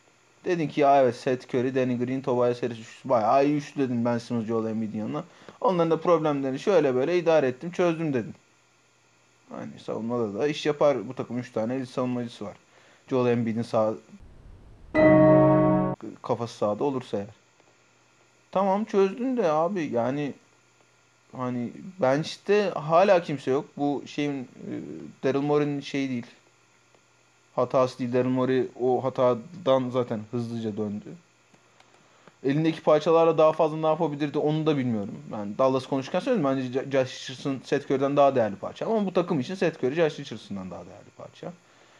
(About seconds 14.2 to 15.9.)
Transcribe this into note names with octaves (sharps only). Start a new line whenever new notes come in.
C#3 F#3 D#4 D#5 B6